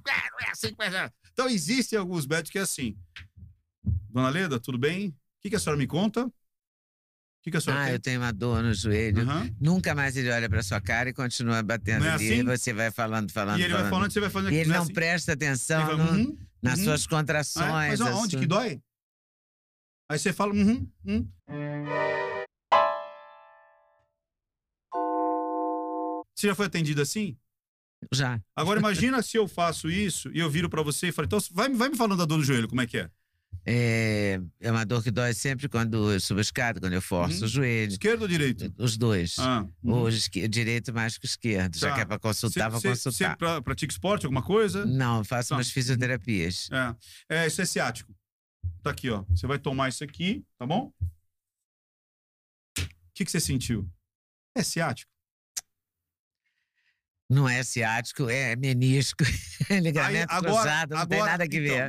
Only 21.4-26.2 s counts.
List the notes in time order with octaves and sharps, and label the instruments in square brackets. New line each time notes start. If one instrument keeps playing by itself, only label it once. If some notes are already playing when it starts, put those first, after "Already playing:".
[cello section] D3
G4 A#4 B4 D5 D#5
[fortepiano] D5 E5 G#5 A5 B5 C6
[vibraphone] D#4 F#4 B4 F5 A5 C6